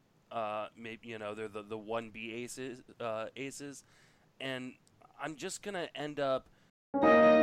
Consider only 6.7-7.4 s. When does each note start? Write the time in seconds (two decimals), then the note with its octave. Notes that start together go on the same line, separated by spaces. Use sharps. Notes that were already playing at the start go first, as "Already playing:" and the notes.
6.94 C#4
7.03 A#3 D#4 D#5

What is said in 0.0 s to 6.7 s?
Uh, maybe you know they're the the one B aces, uh, aces, and I'm just gonna end up